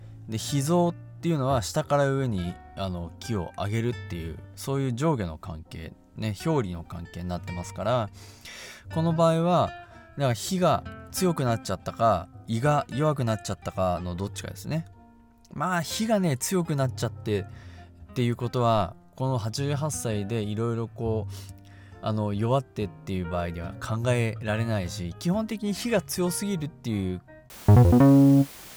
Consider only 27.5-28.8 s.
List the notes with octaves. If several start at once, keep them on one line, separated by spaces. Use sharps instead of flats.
G#2
B2
F2
B2
C#3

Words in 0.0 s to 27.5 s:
で脾臓っていうのは下から上にあの木を上げるっていうそういう上下の関係ね表裏の関係になってますからこの場合はだから火が強くなっちゃったか胃が弱くなっちゃったかのどっちかですね。まあ火がね強くなっちゃってっ ていうことはこの88歳でいろいろこう あの弱ってっていう場合では考えられないし基本的に火が強すぎるっていう